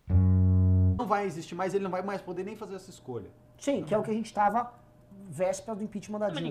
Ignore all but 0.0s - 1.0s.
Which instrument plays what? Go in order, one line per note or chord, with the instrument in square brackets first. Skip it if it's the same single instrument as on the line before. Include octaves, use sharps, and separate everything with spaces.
[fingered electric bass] F#2